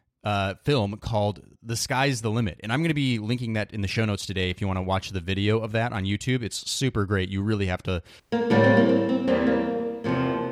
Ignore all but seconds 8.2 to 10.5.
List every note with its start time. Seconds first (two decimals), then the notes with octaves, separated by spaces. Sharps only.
8.32 A#3
8.50 A2 D3 G3 A#3 D4
8.64 C4
8.77 A#3
8.89 C4
9.09 C4
9.28 E2 E3 G3 A#3 C4
9.47 A#3
10.04 E2 C3 F3 A#3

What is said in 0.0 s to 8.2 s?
uh, film called The Sky's the Limit. And I'm going to be linking that in the show notes today if you want to watch the video of that on YouTube. It's super great. You really have to